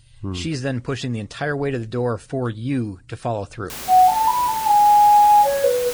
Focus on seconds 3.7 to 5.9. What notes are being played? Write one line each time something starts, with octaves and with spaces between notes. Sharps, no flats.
F#5
A5
A5
B5
A5
G#5
C#5
B4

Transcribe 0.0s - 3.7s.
Hmm. she's then pushing the entire way to the door for you to follow through.